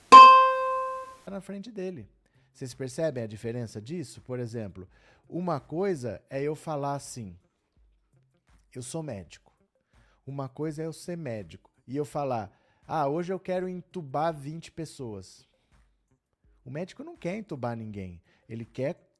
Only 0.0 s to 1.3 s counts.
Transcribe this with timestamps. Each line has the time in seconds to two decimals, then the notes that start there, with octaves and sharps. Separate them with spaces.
0.12 C5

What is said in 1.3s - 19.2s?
na frente dele. Vocês percebem a diferença disso? Por exemplo, uma coisa é eu falar assim: eu sou médico. Uma coisa é eu ser médico e eu falar: ah, hoje eu quero entubar 20 pessoas. O médico não quer entubar ninguém, ele quer